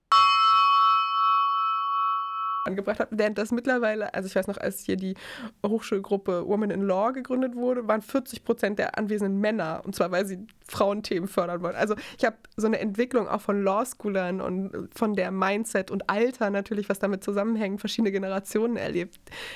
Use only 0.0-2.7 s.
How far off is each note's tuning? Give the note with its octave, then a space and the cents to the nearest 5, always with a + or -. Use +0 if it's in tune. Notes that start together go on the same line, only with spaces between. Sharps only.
C#6 +15 E6 +0